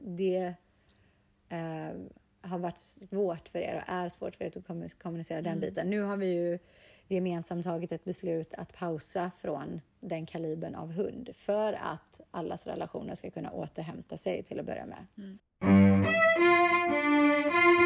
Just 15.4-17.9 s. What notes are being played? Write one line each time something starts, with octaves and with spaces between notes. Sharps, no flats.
G2
E5
F4
D4
F4